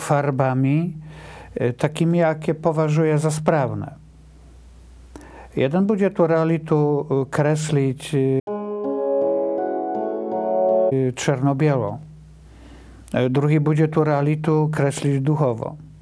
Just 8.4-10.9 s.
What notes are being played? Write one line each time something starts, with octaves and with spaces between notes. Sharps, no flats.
G#3
C#4
E3
F#4
A3
F#3
A3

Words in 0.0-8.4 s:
farbami takimi, jakie poważuje za sprawne. Jeden bude tú realitu e, kresliť e,